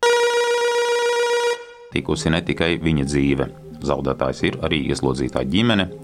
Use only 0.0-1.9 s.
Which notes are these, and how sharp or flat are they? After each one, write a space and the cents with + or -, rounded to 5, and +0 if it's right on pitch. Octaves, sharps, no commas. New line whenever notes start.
A#4 +40